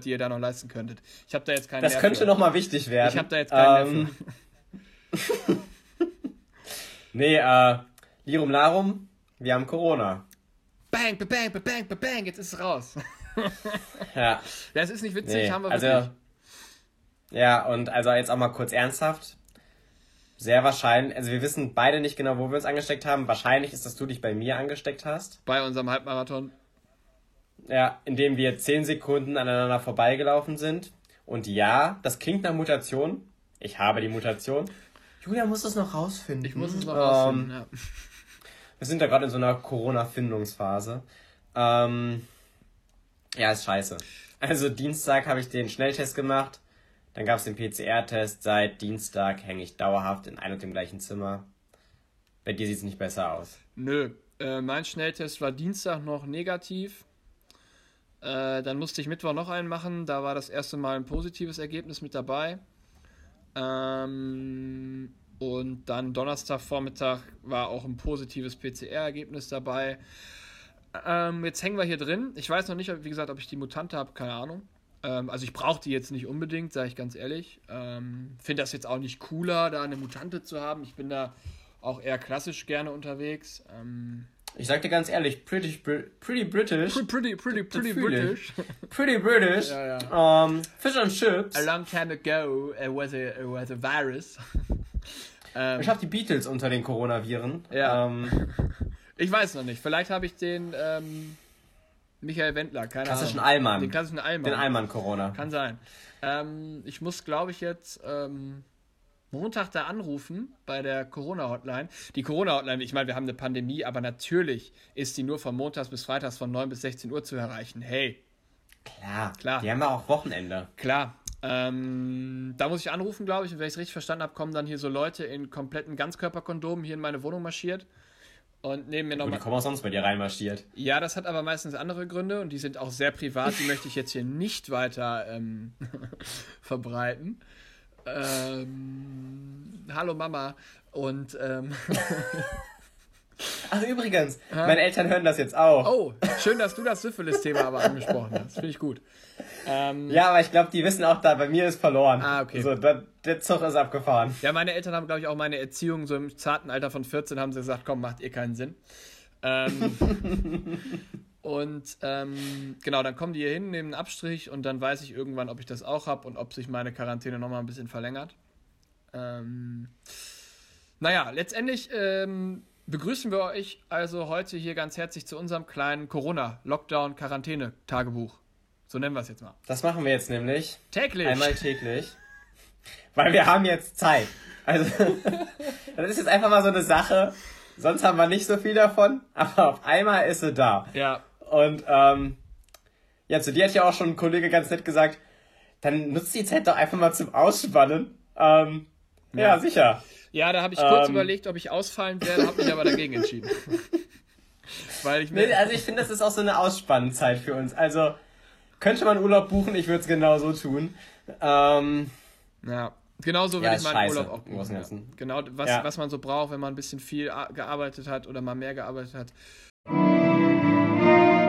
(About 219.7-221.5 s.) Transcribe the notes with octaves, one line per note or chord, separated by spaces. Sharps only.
D#3 F#3 B3 D4 E4
C3 E3 G3
A2 E3 G3 D4 E4
A#2 F3 A#3 D#4 F4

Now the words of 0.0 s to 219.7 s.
die ihr da noch leisten könntet. Ich habe da jetzt keine. das könnte noch mal wichtig werden. Ich habe da jetzt keinen ähm, Nee, äh, Lirum Larum, wir haben Corona. Bang, ba- bang, ba- bang, ba- bang, jetzt ist es raus. Ja, es ist nicht witzig, nee, haben wir also, wirklich. ja, und also jetzt auch mal kurz ernsthaft. Sehr wahrscheinlich, also wir wissen beide nicht genau, wo wir uns angesteckt haben. Wahrscheinlich ist, dass du dich bei mir angesteckt hast. Bei unserem Halbmarathon. Ja, indem wir zehn Sekunden aneinander vorbeigelaufen sind. Und ja, das klingt nach Mutation. Ich habe die Mutation. Julia muss es noch rausfinden. Ich muss es noch Ähm, rausfinden. Ja. Wir sind da gerade in so einer Corona-Findungsphase. Ähm, ja, ist scheiße. Also Dienstag habe ich den Schnelltest gemacht. Dann gab es den PCR-Test. Seit Dienstag hänge ich dauerhaft in ein und dem gleichen Zimmer. Bei dir sieht es nicht besser aus. Nö, äh, mein Schnelltest war Dienstag noch negativ. Äh, dann musste ich Mittwoch noch einen machen. Da war das erste Mal ein positives Ergebnis mit dabei. Ähm, und dann Donnerstagvormittag war auch ein positives PCR-Ergebnis dabei. Ähm, jetzt hängen wir hier drin. Ich weiß noch nicht, wie gesagt, ob ich die Mutante habe, keine Ahnung. Ähm, also ich brauche die jetzt nicht unbedingt, sage ich ganz ehrlich. Ähm, Finde das jetzt auch nicht cooler, da eine Mutante zu haben. Ich bin da auch eher klassisch gerne unterwegs. Ähm, Ich sag dir ganz ehrlich, pretty, pretty British. pretty, pretty, pretty. British. Pretty British. Ja, Ähm, Fish and Chips. A long time ago, it was a, it was a virus. ähm, Ich habe die Beatles unter den Coronaviren. Ja. Ähm, ich weiß noch nicht. Vielleicht habe ich den ähm, Michael Wendler, keine klassischen Ahnung. Allmann. Den klassischen Allmann. Den Allmann-Corona. Kann sein. Ähm, ich muss, glaube ich, jetzt ähm, Montag da anrufen bei der Corona-Hotline. Die Corona-Hotline, ich meine, wir haben eine Pandemie, aber natürlich ist die nur von Montags bis Freitags von 9 bis 16 Uhr zu erreichen. Hey, Klar. Klar. Die haben ja auch Wochenende. klar. Ähm, da muss ich anrufen, glaube ich, und wenn ich es richtig verstanden habe, kommen dann hier so Leute in kompletten Ganzkörperkondomen hier in meine Wohnung marschiert und nehmen mir Und die nochmal. kommen auch sonst bei dir reinmarschiert. Ja, das hat aber meistens andere Gründe und die sind auch sehr privat. Die möchte ich jetzt hier nicht weiter ähm, verbreiten. Ähm, hallo Mama. Und ähm, Ach, übrigens, meine Eltern hören das jetzt auch. oh, schön, dass du das Syphilis-Thema aber angesprochen hast. Finde ich gut. Ähm, Ja, aber ich glaube, die wissen auch da, bei mir ist verloren. Ah, okay. So, da, der Zug ist abgefahren. ja, meine Eltern haben, glaube ich, auch meine Erziehung so im zarten Alter von 14 haben sie gesagt, komm, macht ihr keinen Sinn. Ähm, und ähm, genau, dann kommen die hier hin, nehmen einen Abstrich und dann weiß ich irgendwann, ob ich das auch habe und ob sich meine Quarantäne nochmal ein bisschen verlängert. Ähm, naja, letztendlich ähm, begrüßen wir euch also heute hier ganz herzlich zu unserem kleinen Corona-Lockdown-Quarantäne-Tagebuch. So nennen wir es jetzt mal. Das machen wir jetzt nämlich Täglich. einmal täglich. Weil wir haben jetzt Zeit. Also, das ist jetzt einfach mal so eine Sache. Sonst haben wir nicht so viel davon, aber auf einmal ist sie da. Ja, Und ähm, ja, zu dir hat ja auch schon ein Kollege ganz nett gesagt, dann nutzt die Zeit doch einfach mal zum Ausspannen. Ähm, ja. Ja. sicher. Ja, da habe ich kurz Ähm. überlegt, ob ich ausfallen werde, habe mich aber dagegen entschieden. Weil ich mir. Nee, also ich finde, das ist auch so eine Ausspannzeit für uns. Also könnte man Urlaub buchen, ich würde es genau so tun. Ähm, ja. Genauso würde Ja, ich meinen Urlaub auch buchen. Ja. Genau, was, Ja. was man so braucht, wenn man ein bisschen viel gearbeitet hat oder mal mehr gearbeitet hat.